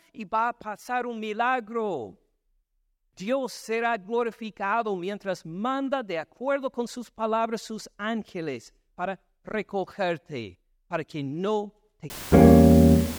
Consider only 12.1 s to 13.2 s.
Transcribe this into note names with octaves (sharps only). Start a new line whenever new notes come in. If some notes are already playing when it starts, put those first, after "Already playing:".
E2 G3 A#3 C#4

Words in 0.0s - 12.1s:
y va a pasar un milagro. Dios será glorificado mientras manda de acuerdo con sus palabras sus ángeles para recogerte, para que no te